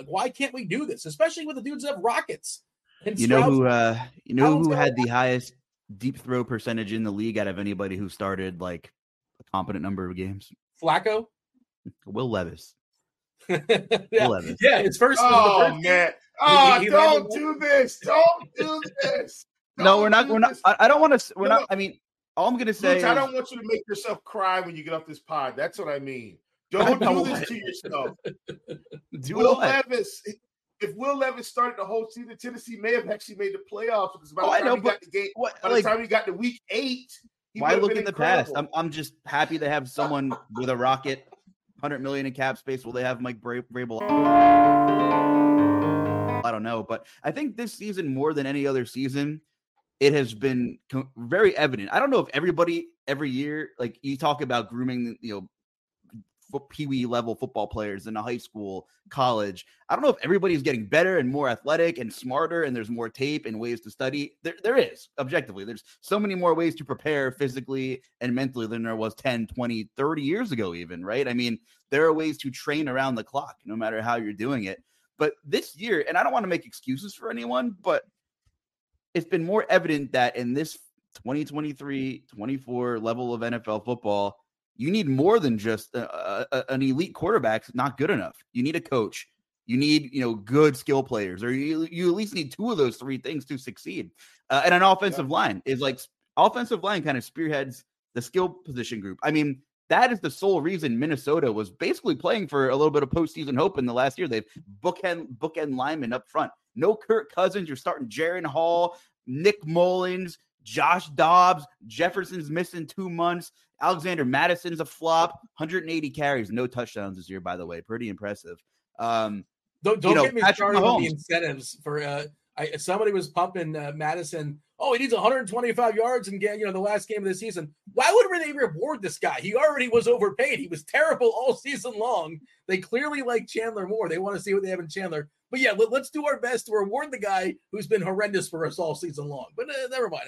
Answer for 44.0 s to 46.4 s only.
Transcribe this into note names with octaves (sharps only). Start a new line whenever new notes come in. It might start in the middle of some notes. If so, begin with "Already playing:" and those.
Already playing: G#3 B3
D4
D3
F4
B3 G4
D3
G#3 G4
C4
B3 D4
B3
G#2
D#3
G#2
B3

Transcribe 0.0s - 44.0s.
Like why can't we do this? Especially with the dudes that have rockets. And you know who uh you know who had the highest deep throw percentage in the league out of anybody who started like competent number of games? Flacco, Will Levis. yeah. Will Levis. Yeah, it's first. Oh first man. Oh, he, he don't do this. Don't do this. Don't no, we're not. We're not. I, I don't want to. We're no. not. I mean, all I'm gonna say. Luch, is, I don't want you to make yourself cry when you get off this pod. That's what I mean. Don't do this to yourself. do Will what? Levis. If Will Levis started the whole season, Tennessee may have actually made the playoffs because by oh, the oh, time know, he got the game, what, by like, the time he got to week eight, why look in the past? I'm I'm just happy to have someone with a rocket 100 million in cap space. Will they have Mike Vrabel?